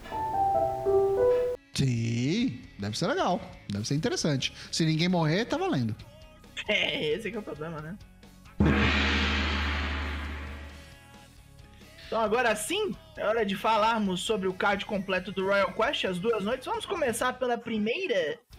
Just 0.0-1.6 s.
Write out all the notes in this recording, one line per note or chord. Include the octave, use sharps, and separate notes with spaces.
A5
G5
E5
G4
B4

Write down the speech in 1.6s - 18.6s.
Sim, deve ser legal. Deve ser interessante. Se ninguém morrer, tá valendo. É, esse que é o problema, né? Então agora sim, é hora de falarmos sobre o card completo do Royal Quest, as duas noites. Vamos começar pela primeira.